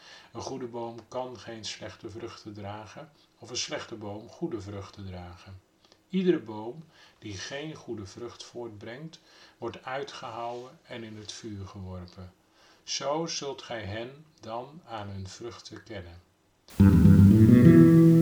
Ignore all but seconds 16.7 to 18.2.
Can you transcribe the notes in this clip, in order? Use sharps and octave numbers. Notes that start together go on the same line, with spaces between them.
G2
E2
G2
G2
A2
B2
E3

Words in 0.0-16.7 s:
Een goede boom kan geen slechte vruchten dragen, of een slechte boom goede vruchten dragen. Iedere boom die geen goede vrucht voortbrengt, wordt uitgehouwen en in het vuur geworpen. Zo zult gij hen dan aan hun vruchten kennen.